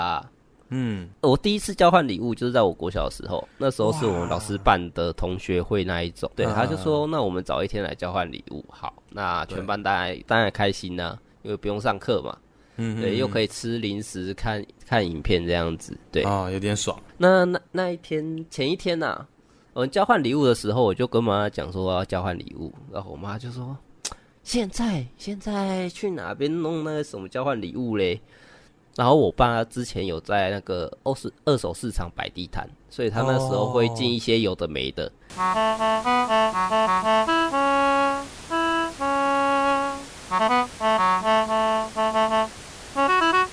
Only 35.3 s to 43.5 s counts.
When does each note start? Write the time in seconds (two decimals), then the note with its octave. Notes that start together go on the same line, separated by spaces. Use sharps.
35.38 F#3
35.55 A3
35.80 A3
36.05 B3
36.29 A3
36.54 F#3
36.71 A3
36.87 F#3
37.04 A3
37.28 E4
37.53 C#4
38.51 E4
39.01 C#4
40.32 F#3
40.40 A3
40.49 B3
40.82 A3
40.99 F#3
41.23 A3
41.49 A3
41.97 A3
42.14 A3
42.30 A3
42.97 C#4
43.08 F#4
43.21 E4
43.33 F#4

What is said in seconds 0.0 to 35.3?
啊。嗯，我第一次交换礼物就是在我国小的时候，那时候是我们老师办的同学会那一种，对，他就说那我们早一天来交换礼物，好，那全班大家当然开心呢，因为不用上课嘛，嗯，对，又可以吃零食、看看影片这样子，对，啊，有点爽。那那那一天前一天呐，我们交换礼物的时候，我就跟妈妈讲说我要交换礼物，然后我妈就说。现在现在去哪边弄那个什么交换礼物嘞？然后我爸之前有在那个二手二手市场摆地摊，所以他那时候会进一些有的没的。